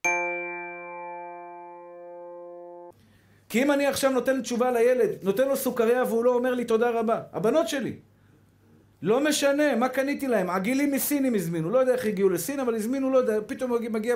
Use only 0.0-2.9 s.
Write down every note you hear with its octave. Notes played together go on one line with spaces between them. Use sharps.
F3 D7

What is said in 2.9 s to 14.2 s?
כי אם אני עכשיו נותן תשובה לילד, נותן לו סוכריה והוא לא אומר לי תודה רבה, הבנות שלי, לא משנה, מה קניתי להם? עגילים מסין הם הזמינו, לא יודע איך הגיעו לסין, אבל הזמינו, לא יודע, פתאום מגיע